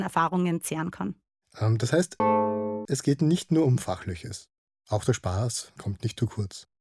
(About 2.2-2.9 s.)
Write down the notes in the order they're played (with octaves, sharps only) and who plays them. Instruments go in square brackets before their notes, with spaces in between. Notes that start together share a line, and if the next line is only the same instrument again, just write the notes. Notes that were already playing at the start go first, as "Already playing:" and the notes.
Already playing: [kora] G#2 [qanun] A3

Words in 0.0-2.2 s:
Erfahrungen zehren kann. Ähm, das heißt,